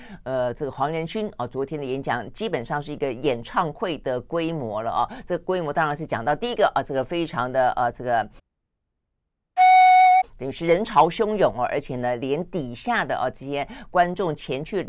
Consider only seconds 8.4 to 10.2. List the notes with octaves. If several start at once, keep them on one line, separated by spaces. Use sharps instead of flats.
F#5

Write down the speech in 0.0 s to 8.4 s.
呃，这个黄仁勋啊昨天的演讲基本上是一个演唱会的规模了啊，这个规模当然是讲到第一个啊，这个非常的啊这个